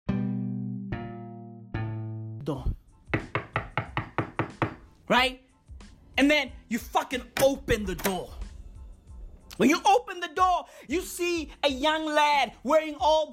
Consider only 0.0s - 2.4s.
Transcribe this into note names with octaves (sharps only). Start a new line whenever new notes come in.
B2 G3
A#2
A2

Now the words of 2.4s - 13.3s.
door. Right? And then you fucking open the door. When you open the door, you see a young lad wearing all